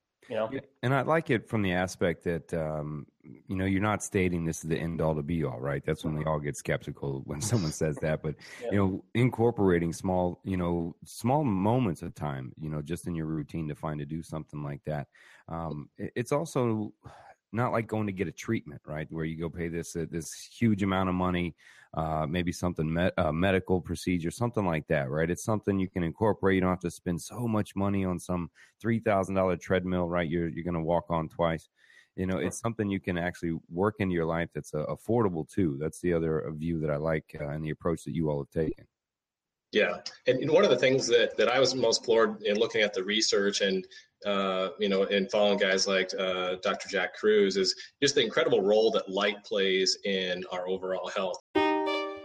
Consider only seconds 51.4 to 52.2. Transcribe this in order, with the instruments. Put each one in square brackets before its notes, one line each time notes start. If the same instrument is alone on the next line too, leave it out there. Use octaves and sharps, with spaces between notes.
[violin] D#4 [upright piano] G4
[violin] D5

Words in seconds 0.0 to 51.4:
you know? Yeah, and i like it from the aspect that um, you know you're not stating this is the end all to be all right? That's when we all get skeptical when someone says that. But yeah. you know incorporating small you know small moments of time you know just in your routine to find to do something like that. Um, it's also not like going to get a treatment right where you go pay this uh, this huge amount of money uh, maybe something med- uh, medical procedure, something like that, right? It's something you can incorporate. You don't have to spend so much money on some three thousand dollar treadmill, right? You're you're going to walk on twice. You know, it's something you can actually work into your life that's uh, affordable too. That's the other uh, view that I like and the approach that you all have taken. Yeah, and, one of the things that that I was most floored in looking at the research and uh, you know, and following guys like uh, Dr. Jack Kruse is just the incredible role that light plays in our overall health.